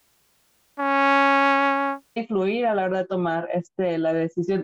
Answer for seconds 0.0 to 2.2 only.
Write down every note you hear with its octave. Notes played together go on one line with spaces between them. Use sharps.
C#4